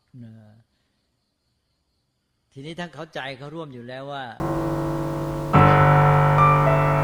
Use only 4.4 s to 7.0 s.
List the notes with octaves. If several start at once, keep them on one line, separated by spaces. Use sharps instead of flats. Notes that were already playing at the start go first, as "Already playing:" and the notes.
Already playing: G1 G2 E3
G1 G2 D3 E6
D6
E5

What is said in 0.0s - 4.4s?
นะทีนี้ถ้าเขาใจเขาร่วมอยู่แล้วว่า